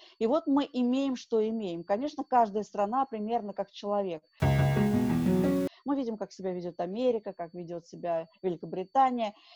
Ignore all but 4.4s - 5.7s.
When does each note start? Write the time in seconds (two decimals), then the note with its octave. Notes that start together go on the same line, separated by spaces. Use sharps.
4.42 C#2
4.59 C#2
4.76 G#3
4.93 B2
5.09 E2
5.26 F#3
5.44 C#4